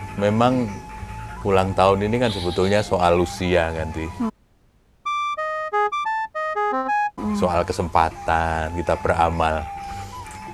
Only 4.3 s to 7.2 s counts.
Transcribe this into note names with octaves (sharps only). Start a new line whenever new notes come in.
D6
D#5
G#4
D6
A5
D#5
G#4
C4
G#5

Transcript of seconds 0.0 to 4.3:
memang ulang tahun ini kan sebetulnya soal usia nanti,